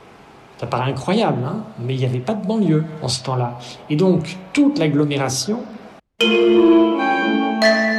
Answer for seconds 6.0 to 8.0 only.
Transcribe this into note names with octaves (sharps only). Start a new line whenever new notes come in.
A3 F4 A#4 D#7 F#7
E4
C#4 G5
A3
E5 A6 B6